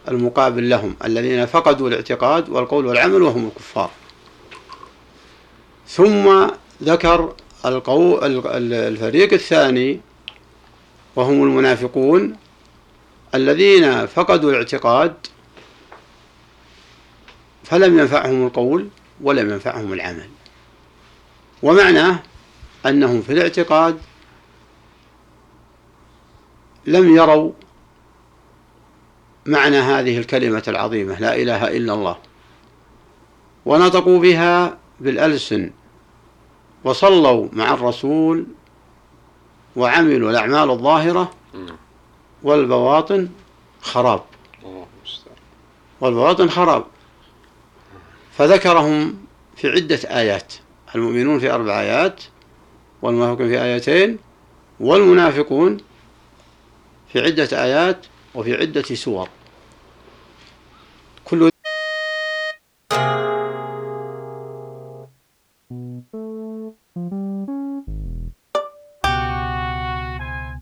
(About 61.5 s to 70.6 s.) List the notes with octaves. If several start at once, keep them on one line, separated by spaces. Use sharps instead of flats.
D#5
C3 D#3 A#3 G#4
B2
A3
F3
G3
C#4
G#1
E1
D5
C#2 B2 F#4 G4
E4 C5 G#5